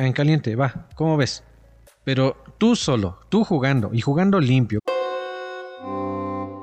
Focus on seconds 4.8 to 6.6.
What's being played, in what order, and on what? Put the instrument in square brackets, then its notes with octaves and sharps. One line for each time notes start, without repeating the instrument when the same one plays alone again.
[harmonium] F#4 F#5 [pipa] C5
[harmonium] G2 C4